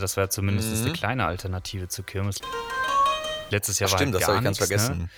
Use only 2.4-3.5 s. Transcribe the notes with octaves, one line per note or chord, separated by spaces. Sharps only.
C5
A#4
C5
D#5
C#5
D#5
D#5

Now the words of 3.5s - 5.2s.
Letztes Jahr Ach, war stimmt, halt das gar habe ich ganz nichts, vergessen.